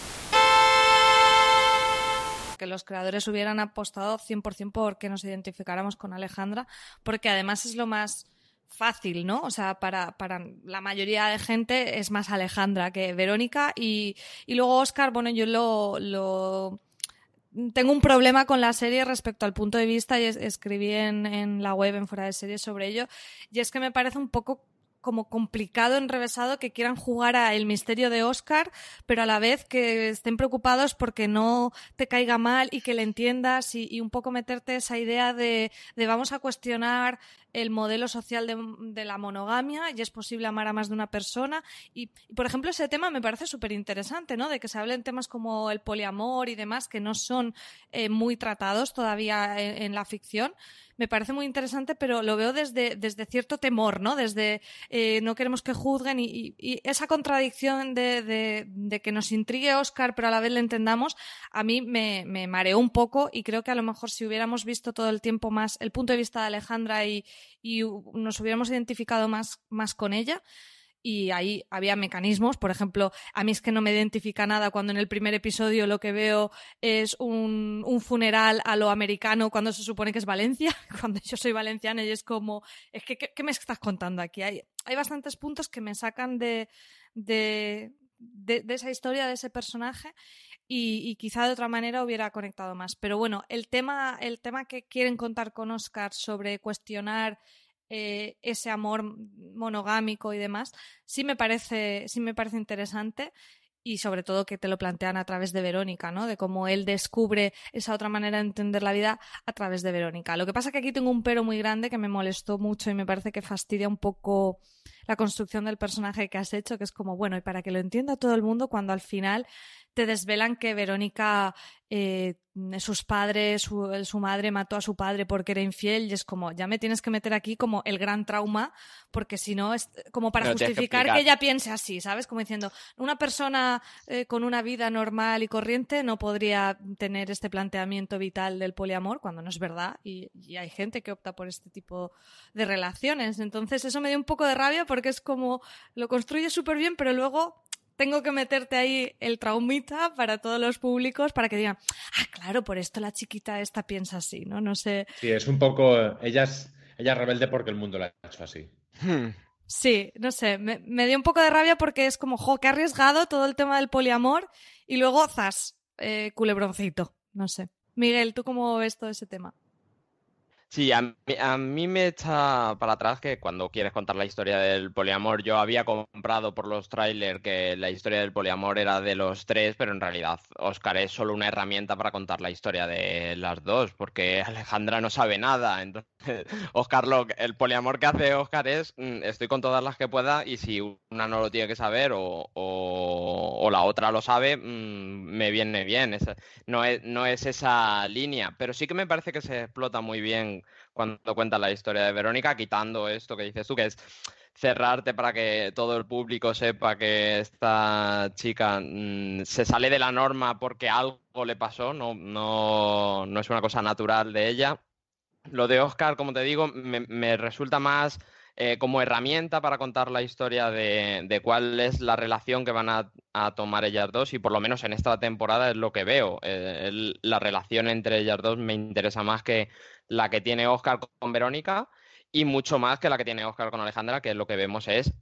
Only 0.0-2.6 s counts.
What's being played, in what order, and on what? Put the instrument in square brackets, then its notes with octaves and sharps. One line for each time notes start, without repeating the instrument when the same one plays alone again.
[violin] A4 C5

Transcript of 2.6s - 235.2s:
que los creadores hubieran apostado 100% por que nos identificáramos con Alejandra, porque además es lo más fácil, ¿no? O sea, para, para la mayoría de gente es más Alejandra que Verónica y, y luego Oscar, bueno, yo lo, lo tengo un problema con la serie respecto al punto de vista y escribí en, en, la web en fuera de serie sobre ello y es que me parece un poco como complicado, enrevesado, que quieran jugar a el misterio de Oscar, pero a la vez que estén preocupados porque no te caiga mal y que le entiendas y, y un poco meterte esa idea de, de vamos a cuestionar el modelo social de, la monogamia y es posible amar a más de una persona. Y, por ejemplo, ese tema me parece súper interesante, ¿no? De que se hablen temas como el poliamor y demás que no son eh, muy tratados todavía en, la ficción. Me parece muy interesante, pero lo veo desde, desde cierto temor, ¿no? Desde eh, no queremos que juzguen y, esa contradicción de, de, que nos intrigue Oscar, pero a la vez le entendamos, a mí me, me mareó un poco y creo que a lo mejor si hubiéramos visto todo el tiempo más el punto de vista de Alejandra y, y nos hubiéramos identificado más, más con ella y ahí había mecanismos. Por ejemplo, a mí es que no me identifica nada cuando en el primer episodio lo que veo es un, un, funeral a lo americano cuando se supone que es Valencia, cuando yo soy valenciana y es como, es que, ¿qué, me estás contando aquí? Hay, hay bastantes puntos que me sacan de, de, de, esa historia, de ese personaje y, quizá de otra manera hubiera conectado más. Pero bueno, el tema, el tema que quieren contar con Oscar sobre cuestionar eh, ese amor monogámico y demás, sí me parece, sí me parece interesante y sobre todo que te lo plantean a través de Verónica, ¿no? De cómo él descubre esa otra manera de entender la vida a través de Verónica. Lo que pasa es que aquí tengo un pero muy grande que me molestó mucho y me parece que fastidia un poco la construcción del personaje que has hecho, que es como, bueno, y para que lo entienda todo el mundo, cuando al final te desvelan que Verónica, eh, sus padres, su, madre mató a su padre porque era infiel y es como, ya me tienes que meter aquí como el gran trauma, porque si no, es como para justificar que, ella piense así, ¿sabes? Como diciendo, una persona eh, con una vida normal y corriente no podría tener este planteamiento vital del poliamor cuando no es verdad y, y hay gente que opta por este tipo de relaciones. Entonces eso me dio un poco de rabia porque es como, lo construye súper bien, pero luego tengo que meterte ahí el traumita para todos los públicos para que digan, ah, claro, por esto la chiquita esta piensa así, ¿no? No sé. Sí, es un poco, ella es, ella rebelde porque el mundo la ha hecho así. Hmm. Sí, no sé, me, dio un poco de rabia porque es como, jo, que arriesgado todo el tema del poliamor y luego, zas, eh, culebroncito, no sé. Miguel, ¿tú cómo ves todo ese tema? Sí, a mí, me echa para atrás que cuando quieres contar la historia del poliamor, yo había comprado por los trailers que la historia del poliamor era de los tres, pero en realidad Oscar es solo una herramienta para contar la historia de las dos, porque Alejandra no sabe nada. Entonces, Oscar, lo, el poliamor que hace Oscar es, mm, estoy con todas las que pueda y si una no lo tiene que saber o, o, la otra lo sabe, mm, me viene bien. no, es, no es esa línea, pero sí que me parece que se explota muy bien cuando cuenta la historia de Verónica, quitando esto que dices tú, que es cerrarte para que todo el público sepa que esta chica mm, se sale de la norma porque algo le pasó, no, no, no, es una cosa natural de ella. Lo de Oscar, como te digo, me, resulta más eh, como herramienta para contar la historia de, cuál es la relación que van a, tomar ellas dos y por lo menos en esta temporada es lo que veo. Eh, la relación entre ellas dos me interesa más que la que tiene Oscar con Verónica y mucho más que la que tiene Oscar con Alejandra, que lo que vemos es